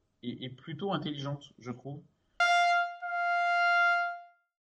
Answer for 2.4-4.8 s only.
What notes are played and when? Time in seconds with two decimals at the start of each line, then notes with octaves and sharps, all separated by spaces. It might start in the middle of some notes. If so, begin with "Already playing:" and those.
Already playing: F5
3.03 F5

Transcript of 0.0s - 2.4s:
est, est, plutôt intelligente, je trouve,